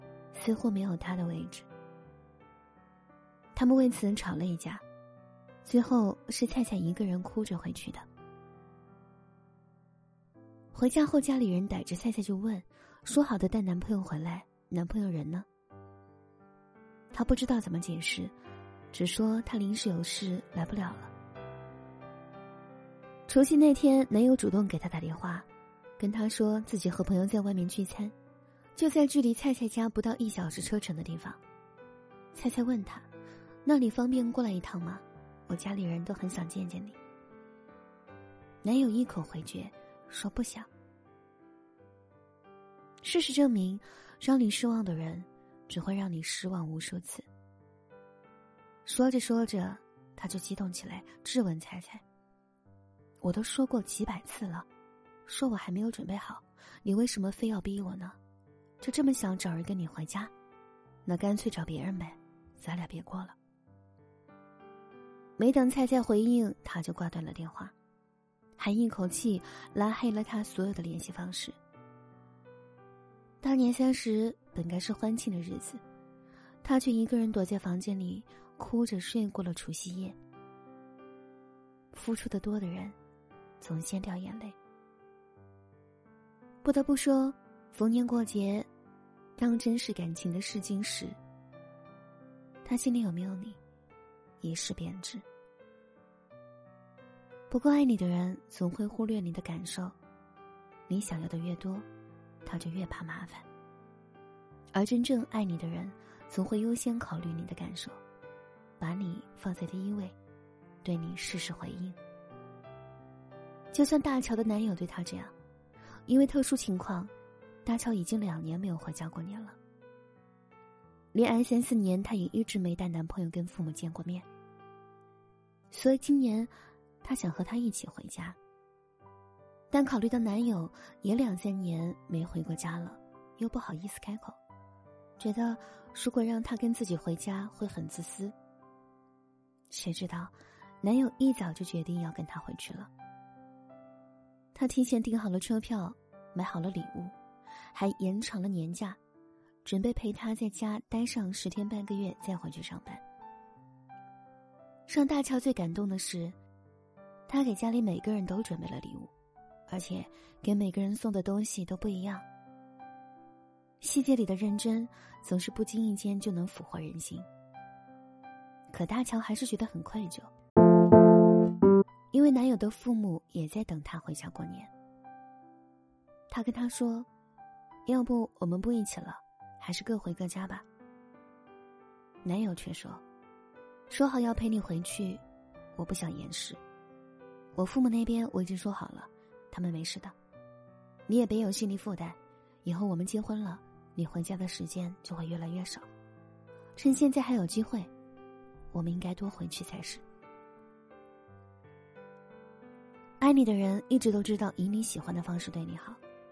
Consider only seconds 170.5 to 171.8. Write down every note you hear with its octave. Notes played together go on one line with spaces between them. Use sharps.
F3 A3
F3 A3
G3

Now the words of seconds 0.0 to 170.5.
似乎没有他的位置。他们为此吵了一架。最后是菜菜一个人哭着回去的。回家后，家里人逮着菜菜就问：“说好的带男朋友回来，男朋友人呢？”她不知道怎么解释，只说她临时有事来不了了。除夕那天，男友主动给她打电话，跟她说自己和朋友在外面聚餐，就在距离菜菜家不到一小时车程的地方。菜菜问他：“那里方便过来一趟吗？”我家里人都很想见见你。男友一口回绝，说不想。事实证明，让你失望的人，只会让你失望无数次。说着说着，他就激动起来，质问彩彩：“我都说过几百次了，说我还没有准备好，你为什么非要逼我呢？就这么想找人跟你回家？那干脆找别人呗，咱俩别过了。”没等菜菜回应，他就挂断了电话，还一口气拉黑了他所有的联系方式。大年三十本该是欢庆的日子，他却一个人躲在房间里哭着睡过了除夕夜。付出的多的人，总先掉眼泪。不得不说，逢年过节，当真是感情的试金石。他心里有没有你？一时贬值。不够爱你的人，总会忽略你的感受。你想要的越多，他就越怕麻烦。而真正爱你的人，总会优先考虑你的感受，把你放在第一位，对你事事回应。就像大乔的男友对她这样，因为特殊情况，大乔已经两年没有回家过年了。恋爱三四年，她也一直没带男朋友跟父母见过面。所以今年，她想和他一起回家。但考虑到男友也两三年没回过家了，又不好意思开口，觉得如果让他跟自己回家会很自私。谁知道，男友一早就决定要跟他回去了。他提前订好了车票，买好了礼物，还延长了年假，准备陪他在家待上十天半个月再回去上班。让大乔最感动的是，他给家里每个人都准备了礼物，而且给每个人送的东西都不一样。细节里的认真，总是不经意间就能俘获人心。可大乔还是觉得很愧疚，